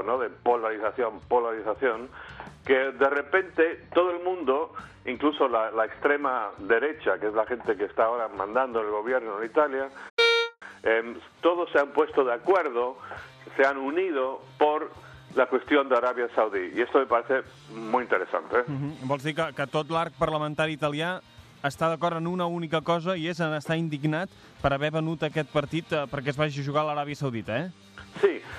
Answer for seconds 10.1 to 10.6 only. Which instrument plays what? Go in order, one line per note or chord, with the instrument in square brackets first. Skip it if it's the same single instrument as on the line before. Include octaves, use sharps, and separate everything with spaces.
[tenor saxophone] A#4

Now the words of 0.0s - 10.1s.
¿no? De polarización, polarización, que de repente todo el mundo, incluso la, extrema derecha, que es la gente que está ahora mandando el gobierno en Italia,